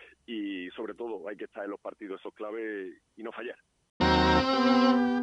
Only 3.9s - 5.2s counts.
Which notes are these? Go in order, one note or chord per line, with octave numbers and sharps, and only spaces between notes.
D#2 F#3 C4 A#5
B3 G4